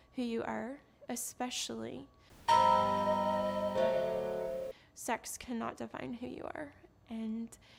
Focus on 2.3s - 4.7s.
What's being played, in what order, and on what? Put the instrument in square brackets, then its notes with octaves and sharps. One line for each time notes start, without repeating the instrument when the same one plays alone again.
[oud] G2 F3 B3 [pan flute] D#5 [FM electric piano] A#5 [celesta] B5 E6
[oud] D3 F#3 A3 [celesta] C5 E5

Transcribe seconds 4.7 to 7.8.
sex cannot define who you are. And